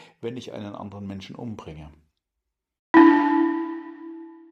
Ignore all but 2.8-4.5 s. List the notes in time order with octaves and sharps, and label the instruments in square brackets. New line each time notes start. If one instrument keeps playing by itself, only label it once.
[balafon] D4 E4